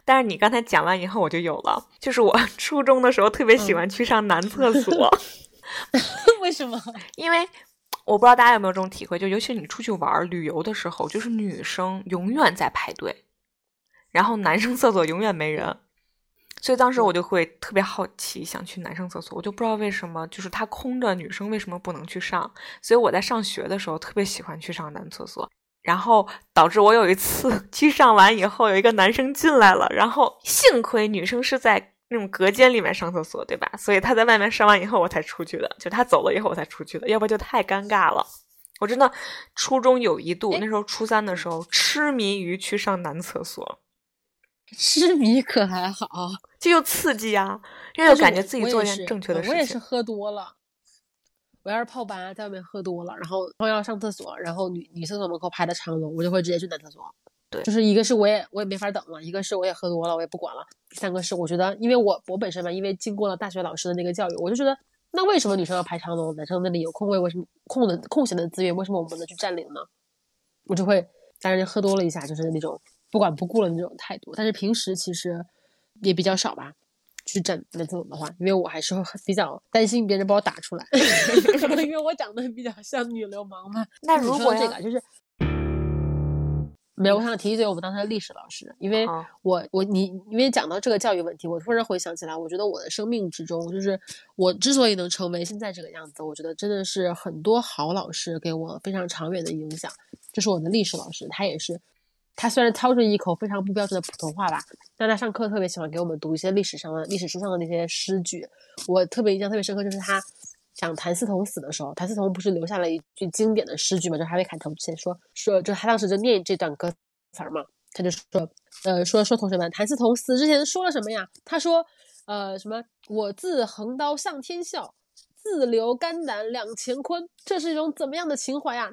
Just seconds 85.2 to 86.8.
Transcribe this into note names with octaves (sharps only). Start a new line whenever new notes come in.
D2 A2 D3